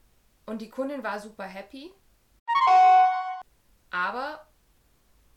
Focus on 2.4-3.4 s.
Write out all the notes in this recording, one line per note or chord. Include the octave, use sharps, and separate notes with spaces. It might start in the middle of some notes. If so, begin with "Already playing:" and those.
A#5
C#6
C6
F#5